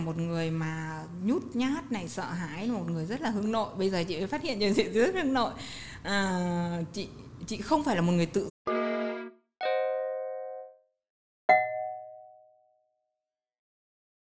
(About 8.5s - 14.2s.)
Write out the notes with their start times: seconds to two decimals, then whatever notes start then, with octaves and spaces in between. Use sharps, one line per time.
8.67 G#3 A#3 E4 F#4
9.61 C5 D#5 F#5
11.49 D#5 F#5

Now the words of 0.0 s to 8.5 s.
một người mà nhút nhát này Sợ hãi Một người rất là hướng nội. Bây giờ chị mới phát hiện ra chị rất hướng nội. À, Chị chị không phải là một người tự